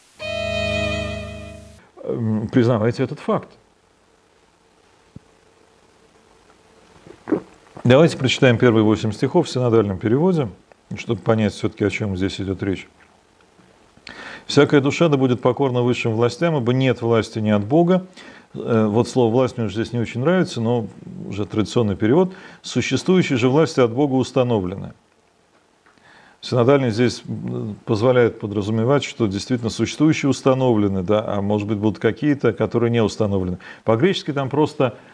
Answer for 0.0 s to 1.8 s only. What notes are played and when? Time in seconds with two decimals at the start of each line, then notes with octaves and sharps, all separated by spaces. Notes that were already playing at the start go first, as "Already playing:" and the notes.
0.20 D#2 G#2 D#5 E5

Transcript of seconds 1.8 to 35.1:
э, признавайте этот факт. Давайте прочитаем первые восемь стихов в синодальном переводе, чтобы понять все-таки, о чем здесь идет речь. «Всякая душа да будет покорна высшим властям, ибо нет власти ни от Бога, Э, вот слово «власть» мне здесь не очень нравится, но уже традиционный перевод, существующие же власти от Бога установлены. Синодальный здесь позволяет подразумевать, что действительно существующие установлены, да, а может быть будут какие-то, которые не установлены. По-гречески там просто